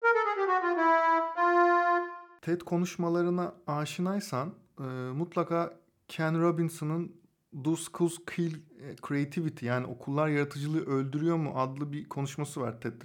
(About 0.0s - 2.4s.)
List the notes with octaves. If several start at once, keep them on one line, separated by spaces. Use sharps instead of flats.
A#4
A4
G#4
G4
F#4
F4
E4
F4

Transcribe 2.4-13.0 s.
TED konuşmalarına aşinaysan e, mutlaka Ken Robinson'ın Do Schools Kill e, Creativity yani okullar yaratıcılığı öldürüyor mu adlı bir konuşması var TED'de